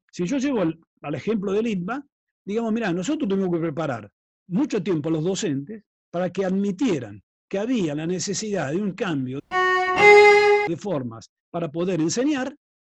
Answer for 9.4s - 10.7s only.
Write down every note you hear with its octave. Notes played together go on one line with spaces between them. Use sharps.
F#4
G#4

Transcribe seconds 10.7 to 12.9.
de formas para poder enseñar